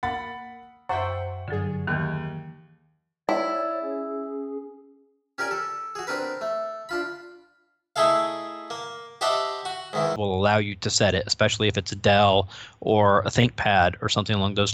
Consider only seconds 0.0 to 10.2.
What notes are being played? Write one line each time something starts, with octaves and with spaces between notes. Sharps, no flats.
A#3 F#5 B5 A6
F#2 C5 E5 F#5 G5 C#6
G2 D3 F#3 G#4
D#2 D#3 E3
E4 C#5 D5
C#4 G#4
C#4 G4 A#4 D5 G#5
A4
F#4 G#4
C4 D4 A#4 B4
A3
D4 F4 B5
A3 D#4 E4 G#4 A4 F5
A#3
G4 C5 D#5 E5 F#5 A5
F#4
G#2 D#3 E3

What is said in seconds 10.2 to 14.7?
will allow you to set it, especially if it's a Dell or a ThinkPad or something along those